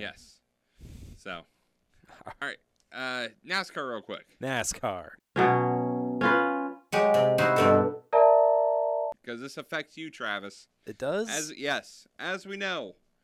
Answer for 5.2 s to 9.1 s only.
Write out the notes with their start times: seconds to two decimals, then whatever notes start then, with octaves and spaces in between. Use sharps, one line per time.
5.36 B2 F#3 C#4
6.21 C#4 F4 B4
6.92 F#3 G#3 G4
7.14 C3
7.38 D#4 E4 F#4 C5 D#5
7.56 G2 B2 A4
8.13 A#4 D5 E5 A5 A#5